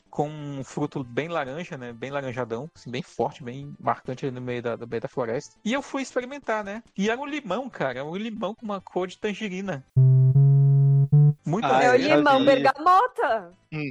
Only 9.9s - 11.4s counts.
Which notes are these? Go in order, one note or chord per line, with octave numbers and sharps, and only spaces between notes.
C3
C#3
D3